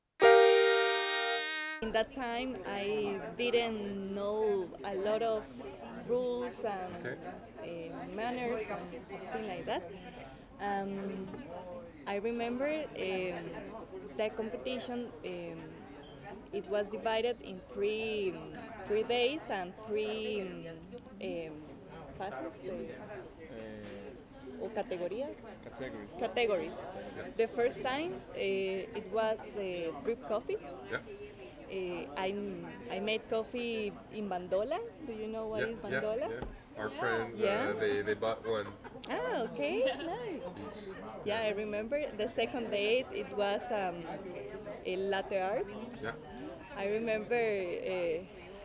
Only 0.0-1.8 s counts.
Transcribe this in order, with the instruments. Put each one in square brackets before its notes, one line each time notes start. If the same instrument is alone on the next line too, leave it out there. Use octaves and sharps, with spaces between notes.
[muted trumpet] D#4 [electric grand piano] G4 A#4 F5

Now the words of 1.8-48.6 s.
in that time I didn't know a lot of rules and Okay. uh, manners and something like that. Um, I remember um, the competition. Um, it was divided in three three days and three um, phases uh, or categories. Categories. Categories. The first time uh, it was uh, drip coffee. Yeah. Uh, I I made coffee in bandola. Do you know what yeah, is bandola? Yeah, yeah. Our friends, Yeah. uh, they, they bought one. Ah, okay, nice. Yeah, I remember the second date. It was um, a latte art. Yeah. I remember uh,